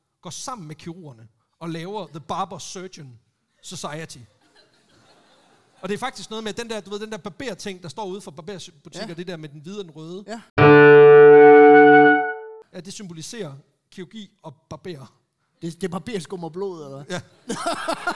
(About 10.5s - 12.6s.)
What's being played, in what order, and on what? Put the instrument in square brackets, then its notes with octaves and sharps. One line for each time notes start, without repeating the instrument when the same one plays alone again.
[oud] D3
[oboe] F#5